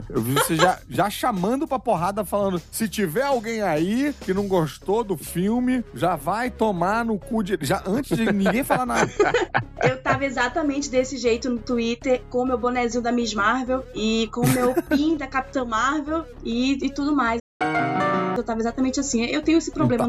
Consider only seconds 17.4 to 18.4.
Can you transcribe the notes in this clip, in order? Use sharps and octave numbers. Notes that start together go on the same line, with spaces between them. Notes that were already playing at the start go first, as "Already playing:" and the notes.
D#3 F#5
F5
C3
F#3 D5
F#3